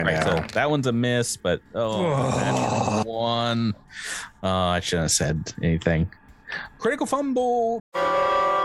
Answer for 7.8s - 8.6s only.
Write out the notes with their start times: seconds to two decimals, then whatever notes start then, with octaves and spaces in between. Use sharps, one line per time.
7.95 G#2 C#3 F3 G4 C#5 B5 C#6
8.13 F2 D3 F3